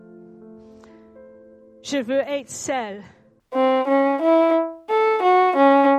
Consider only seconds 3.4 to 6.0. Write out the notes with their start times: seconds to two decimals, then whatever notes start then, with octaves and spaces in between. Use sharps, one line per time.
3.54 C4
3.88 C#4
4.22 E4
4.90 A4
5.23 F#4
5.56 C#4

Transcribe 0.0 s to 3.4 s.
Je veux être celle